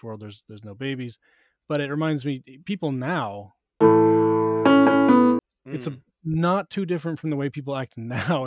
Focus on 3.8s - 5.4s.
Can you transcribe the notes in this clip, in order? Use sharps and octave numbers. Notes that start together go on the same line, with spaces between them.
A2 E3 A3
C#4
C#4
B3